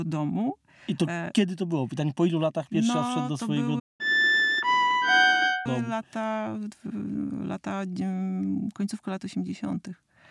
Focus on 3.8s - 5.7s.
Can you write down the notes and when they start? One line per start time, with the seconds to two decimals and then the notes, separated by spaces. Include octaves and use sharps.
4.03 A6
4.65 B5
5.05 F#5 G6